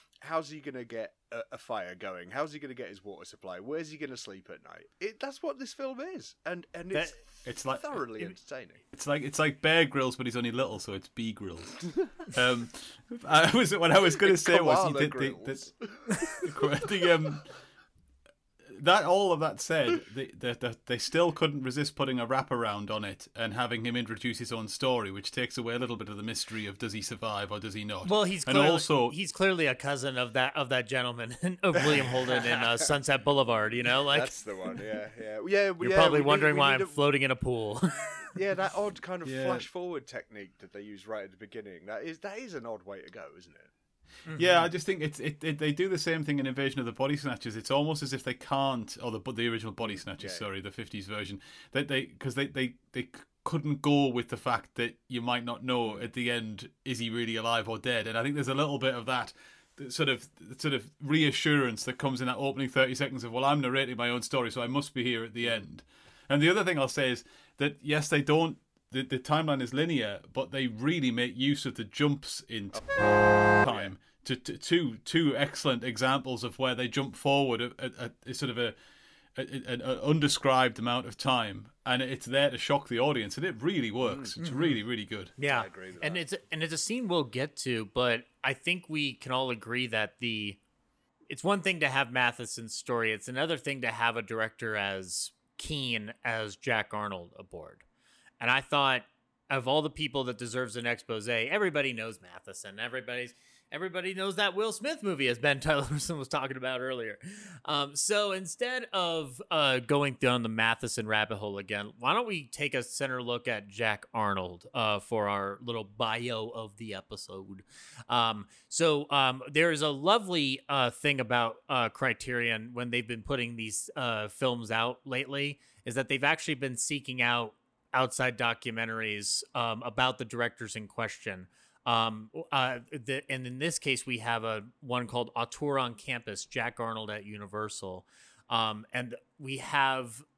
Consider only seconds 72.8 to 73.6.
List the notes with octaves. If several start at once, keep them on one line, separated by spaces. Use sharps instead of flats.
C#5
G#2 F3 G#3 C5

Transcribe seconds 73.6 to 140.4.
time to, to two two excellent examples of where they jump forward a, a, a sort of a an undescribed amount of time and it's there to shock the audience and it really works it's mm-hmm. really really good Yeah, I agree with and that. it's and it's a scene we'll get to, but I think we can all agree that the it's one thing to have Matheson's story; it's another thing to have a director as keen as Jack Arnold aboard. And I thought, of all the people that deserves an expose, everybody knows Matheson. Everybody's everybody knows that Will Smith movie, as Ben Tylerson was talking about earlier. Um, so instead of uh, going down the Matheson rabbit hole again, why don't we take a center look at Jack Arnold uh, for our little bio of the episode? Um, so um, there is a lovely uh, thing about uh, Criterion when they've been putting these uh, films out lately is that they've actually been seeking out outside documentaries um, about the directors in question. Um, uh, the, and in this case, we have a one called Auteur on Campus, Jack Arnold at Universal, um, and we have